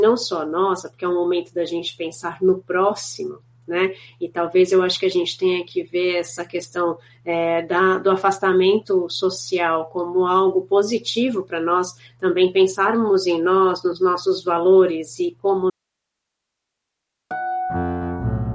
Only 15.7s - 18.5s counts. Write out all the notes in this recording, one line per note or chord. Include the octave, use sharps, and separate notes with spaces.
F#5
F2
B1 A2